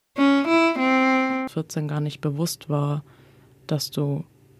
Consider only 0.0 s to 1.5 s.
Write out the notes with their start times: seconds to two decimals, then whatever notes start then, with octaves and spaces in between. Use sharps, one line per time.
0.17 C#4
0.47 E4
0.79 C4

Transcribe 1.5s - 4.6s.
14 gar nicht bewusst war, dass du,